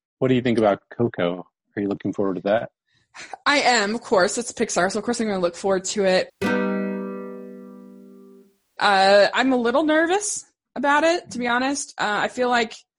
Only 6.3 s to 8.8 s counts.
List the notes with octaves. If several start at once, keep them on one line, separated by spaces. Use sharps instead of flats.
G3 B3 D#4